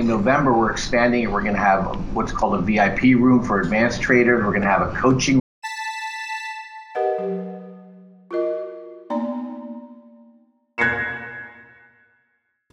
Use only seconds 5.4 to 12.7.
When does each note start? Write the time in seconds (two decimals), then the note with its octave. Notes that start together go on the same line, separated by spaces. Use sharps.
5.62 A5 B6 E7
6.95 G4 A#4 B4 D#5 F#5
7.18 F#3 G4
8.31 F4 F#4 A#4 D#5
9.10 A#3 B3 D#4 D5 A#5
10.78 F#6 G#6 A#6 C7 C#7 E7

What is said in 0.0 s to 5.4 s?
in November, we're expanding and we're going to have what's called a VIP room for advanced traders. We're going to have a coaching